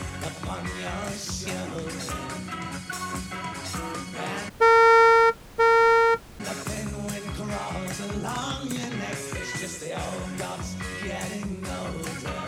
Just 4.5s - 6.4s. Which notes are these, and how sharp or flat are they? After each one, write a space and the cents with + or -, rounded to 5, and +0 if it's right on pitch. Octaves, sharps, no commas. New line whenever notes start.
A#4 -35
A#4 -30